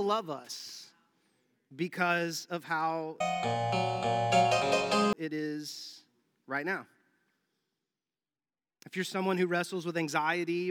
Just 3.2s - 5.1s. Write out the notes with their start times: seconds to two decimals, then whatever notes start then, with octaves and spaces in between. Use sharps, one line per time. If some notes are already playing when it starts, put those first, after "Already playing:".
Already playing: F3 D#5 F#5
3.43 A#2
3.73 F#3
4.03 A#2
4.32 F#3 C#5 F5
4.52 C5 D#5
4.62 C#3
4.72 C5 D#5
4.92 G#3 G#4 C5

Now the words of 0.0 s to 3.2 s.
love us because of how